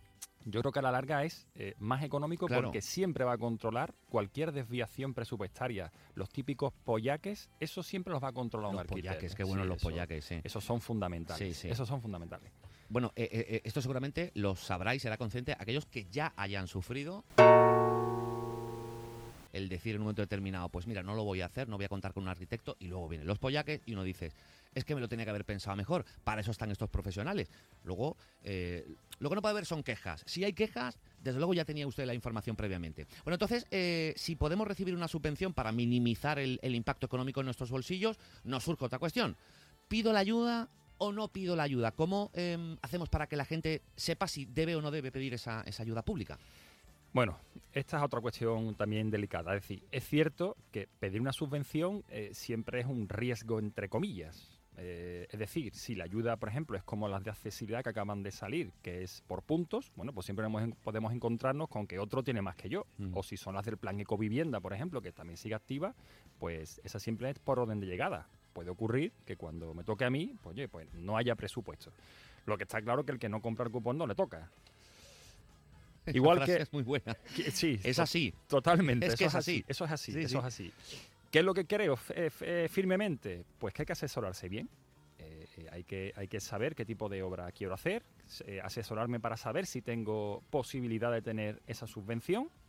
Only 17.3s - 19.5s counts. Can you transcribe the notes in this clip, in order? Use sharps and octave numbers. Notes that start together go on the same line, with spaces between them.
A#2 F#4 A4 D#5 A#5